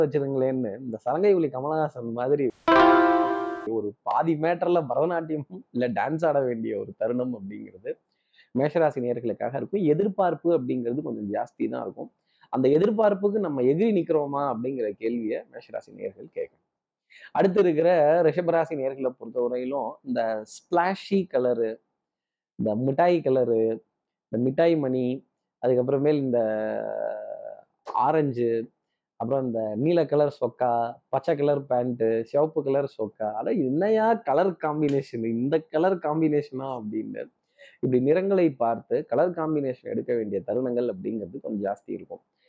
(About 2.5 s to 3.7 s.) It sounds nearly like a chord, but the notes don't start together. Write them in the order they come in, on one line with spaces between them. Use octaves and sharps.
E4 C5 G4 F4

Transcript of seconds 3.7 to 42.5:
ஒரு பாதி மேட்டர்ல பரதநாட்டியம் இல்ல டான்ஸ் ஆட வேண்டிய ஒரு தருணம் அப்படிங்கிறது மேஷராசி நேர்களுக்காக இருக்கும். எதிர்பார்ப்பு அப்படிங்கிறது கொஞ்சம் ஜாஸ்தி தான் இருக்கும். அந்த எதிர்பார்ப்புக்கு நம்ம எதிரி நிக்கிறோமா அப்படிங்கிற கேள்வியை மேஷராசி நேர்கள் கேட்கணும். அடுத்து இருக்கிற ரிஷபராசி நேர்களை பொறுத்தவரையிலும் இந்த ஸ்பிளாஷி கலரு இந்த மிட்டாய் கலரு இந்த மிட்டாய் மணி அதுக்கப்புறமேல் இந்த ஆரஞ்சு அப்புறம் இந்த நீல கலர் சொக்கா பச்சை கலர் பேண்ட்டு சிவப்பு கலர் சொக்கா. அட என்னையா கலர் காம்பினேஷன் இந்த கலர் காம்பினேஷனா அப்படின்னு இப்படி நிறங்களை பார்த்து கலர் காம்பினேஷன் எடுக்க வேண்டிய தருணங்கள் அப்படிங்கிறது கொஞ்சம் ஜாஸ்தி இருக்கும்.